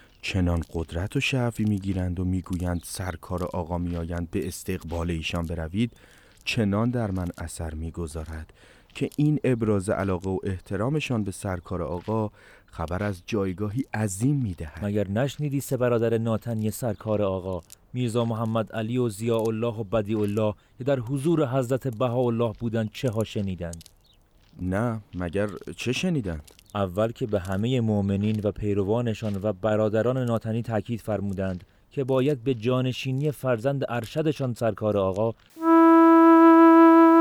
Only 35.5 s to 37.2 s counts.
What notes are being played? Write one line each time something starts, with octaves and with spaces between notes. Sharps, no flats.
E4